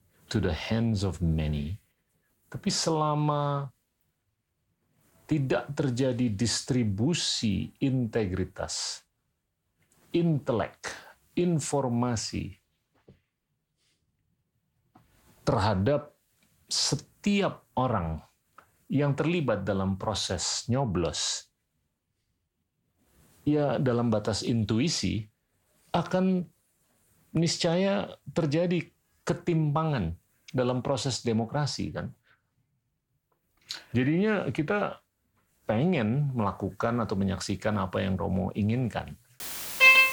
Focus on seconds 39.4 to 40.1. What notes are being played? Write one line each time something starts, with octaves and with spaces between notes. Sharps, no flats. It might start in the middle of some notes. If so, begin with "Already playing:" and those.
C5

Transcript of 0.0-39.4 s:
to the hands of many. Tapi selama tidak terjadi distribusi integritas, intelek, informasi terhadap setiap orang yang terlibat dalam proses nyoblos, ya dalam batas intuisi akan niscaya terjadi ketimpangan dalam proses demokrasi kan. Jadinya kita pengen melakukan atau menyaksikan apa yang Romo inginkan